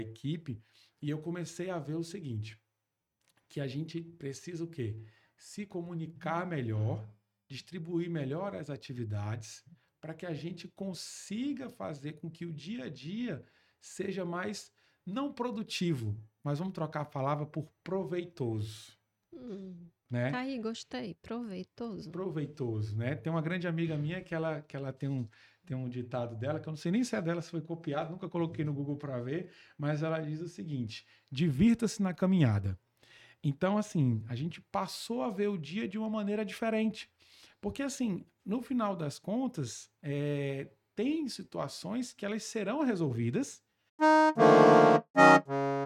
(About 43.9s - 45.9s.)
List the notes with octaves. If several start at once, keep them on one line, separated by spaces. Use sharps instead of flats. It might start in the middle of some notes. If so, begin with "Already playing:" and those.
D#4
D3 D#3 F3 A3 A#3
D#3 F#3 C#4 D#5
C#3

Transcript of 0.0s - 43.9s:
equipe, e eu comecei a ver o seguinte, que a gente precisa o quê? Se comunicar melhor, distribuir melhor as atividades, para que a gente consiga fazer com que o dia a dia seja mais não produtivo, mas vamos trocar a palavra por proveitoso. Hum, né? Tá aí, gostei. Proveitoso. Proveitoso, né? Tem uma grande amiga minha que ela, que ela tem, um, tem um ditado dela, que eu não sei nem se é dela, se foi copiado, nunca coloquei no Google para ver, mas ela diz o seguinte: divirta-se na caminhada. Então, assim, a gente passou a ver o dia de uma maneira diferente. Porque, assim, no final das contas, é, tem situações que elas serão resolvidas,